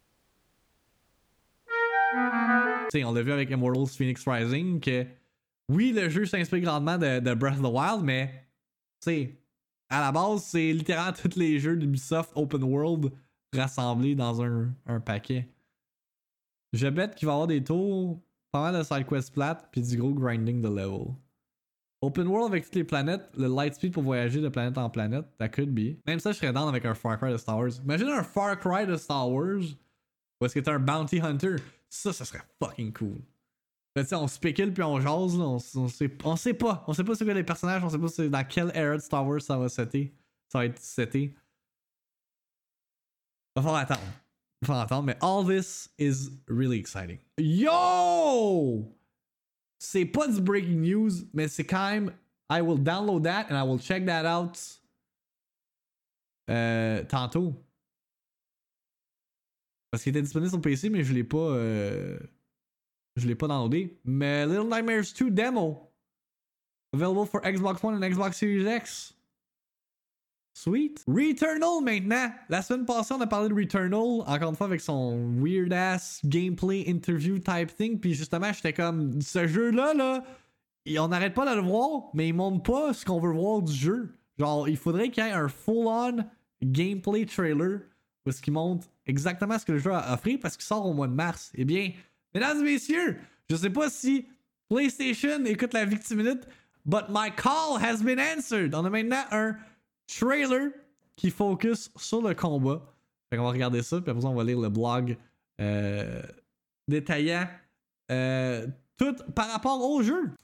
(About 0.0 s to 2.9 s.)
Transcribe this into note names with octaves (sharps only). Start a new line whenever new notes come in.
A#4
G5
B3
A#3
B3
A4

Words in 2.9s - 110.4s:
sais, on l'a vu avec Immortals Phoenix Rising que oui, le jeu s'inspire grandement de, Breath of the Wild, mais à la base, c'est littéralement tous les jeux d'Ubisoft Open World rassemblés dans un, paquet. Je bête qu'il va y avoir des tours, pas mal de side quest plates, puis du gros grinding de level. Open world avec toutes les planètes, le light speed pour voyager de planète en planète, that could be. Même ça, je serais down avec un Far Cry de Star Wars. Imagine un Far Cry de Star Wars où est-ce que t'es un bounty hunter? Ça, ça serait fucking cool. Sais, on spécule puis on jase, là. On, sait, on sait pas. On sait pas c'est quoi les personnages, on sait pas dans quelle era de Star Wars ça va setter. Ça va être seté. Va falloir attendre. Va falloir attendre, mais all this is really exciting. Yo! c'est pas du breaking news, mais c'est quand même. I will download that and I will check that out euh, tantôt. Parce qu'il était disponible sur PC, mais je l'ai pas. Euh, je l'ai pas downloadé. Mais Little Nightmares 2 demo. Available for Xbox One and Xbox Series X. Sweet. Returnal maintenant. La semaine passée, on a parlé de Returnal, encore une fois avec son weird ass gameplay interview type thing. Puis justement, j'étais comme, ce jeu-là, là, on n'arrête pas de le voir, mais il montre pas ce qu'on veut voir du jeu. Genre, il faudrait qu'il y ait un full-on gameplay trailer où ce qui montre exactement ce que le jeu a offert parce qu'il sort au mois de mars. Eh bien, mesdames messieurs, je sais pas si PlayStation écoute la victime minute, but my call has been answered. On a maintenant un trailer qui focus sur le combat. Fait qu'on va regarder ça, puis après ça, on va lire le blog euh, détaillant euh, tout par rapport au jeu.